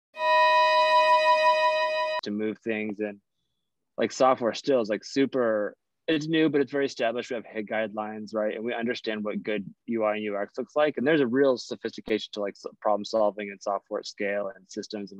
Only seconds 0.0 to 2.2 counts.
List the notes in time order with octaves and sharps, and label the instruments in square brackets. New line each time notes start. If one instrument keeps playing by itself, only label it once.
[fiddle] D#5 B5